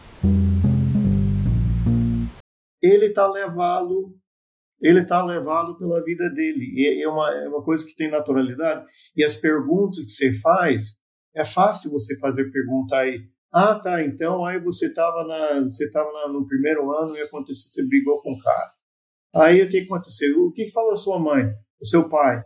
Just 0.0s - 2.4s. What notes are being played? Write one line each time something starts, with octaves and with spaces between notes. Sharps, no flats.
F2 G3
C3 G#3
G#3
G1 G3
A#1
A#2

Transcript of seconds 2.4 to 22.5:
ele está levado ele está levado pela vida dele. E é uma, é uma coisa que tem naturalidade. E as perguntas que você faz, é fácil você fazer pergunta aí. Ah, tá. Então aí você estava na, você estava no primeiro ano e aconteceu, você brigou com o cara. Aí o que aconteceu? O que falou sua mãe? O seu pai?